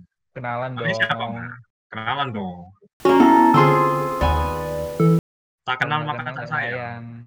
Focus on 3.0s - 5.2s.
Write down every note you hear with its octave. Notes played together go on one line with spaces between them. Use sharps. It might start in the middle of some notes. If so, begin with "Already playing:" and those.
A#3 C#4 F#4
B3 E4 A4 A#5
D3 C4 F4 G#4 C6 E6
D#2 B3 D5 G#5
E3 A4